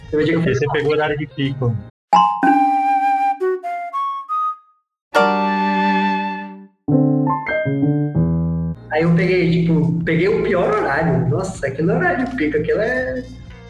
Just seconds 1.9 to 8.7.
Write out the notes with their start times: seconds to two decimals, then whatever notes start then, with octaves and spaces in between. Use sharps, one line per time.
2.13 G#5 A#5 C6
2.43 C#4 D4 G5
3.41 F#4
3.63 F5
3.93 C#6
4.29 D#6
5.15 G3 D4 F#4 A#4 D5 A5
6.88 D3 C4
7.26 A5 C6
7.46 D#5 G6 C7
7.65 C#3
7.82 D3
8.15 E2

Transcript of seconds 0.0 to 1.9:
Eu você pegou horário de pico.